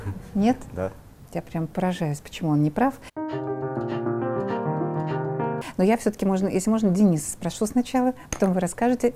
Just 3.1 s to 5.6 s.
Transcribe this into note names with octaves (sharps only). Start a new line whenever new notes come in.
D#4
C3
G4
C3
A#2
A#2
A#2
C4
G3
A#3
D#3
F4
D#3
C3
C3
A#3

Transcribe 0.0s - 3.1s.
Нет? Да. Я прям поражаюсь, почему он не прав.